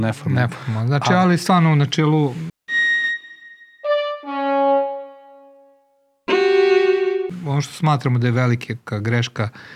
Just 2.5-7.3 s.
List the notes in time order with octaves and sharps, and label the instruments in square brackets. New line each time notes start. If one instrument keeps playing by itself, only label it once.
[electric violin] A#6
[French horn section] D5
C#4
[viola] F#4 G4